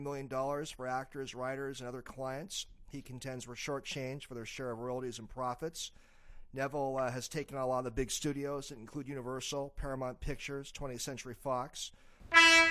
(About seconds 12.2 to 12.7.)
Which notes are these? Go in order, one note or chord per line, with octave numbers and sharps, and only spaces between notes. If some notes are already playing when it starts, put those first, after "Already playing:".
E4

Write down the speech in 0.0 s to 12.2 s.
million for actors, writers, and other clients. He contends were shortchanged for their share of royalties and profits. Neville uh, has taken on a lot of the big studios that include Universal, Paramount Pictures, 20th Century Fox.